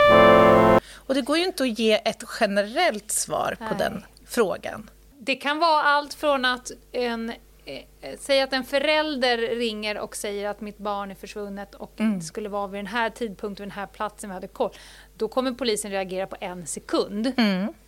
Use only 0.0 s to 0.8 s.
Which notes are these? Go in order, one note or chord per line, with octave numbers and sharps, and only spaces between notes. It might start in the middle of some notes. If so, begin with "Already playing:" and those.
Already playing: D5
A2 F3 A3 C4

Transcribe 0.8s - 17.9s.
Och det går ju inte att ge ett generellt svar på Nej. den frågan. Det kan vara allt från att en eh, Säg att en förälder ringer och säger att mitt barn är försvunnet och det skulle vara vid den här tidpunkten, vid den här platsen, vi hade koll. Då kommer polisen reagera på en sekund.